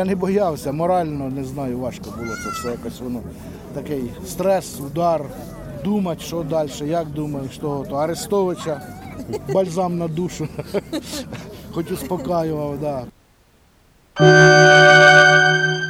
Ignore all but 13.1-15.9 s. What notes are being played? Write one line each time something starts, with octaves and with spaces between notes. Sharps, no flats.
D#3 F#4 D5 F#5 G6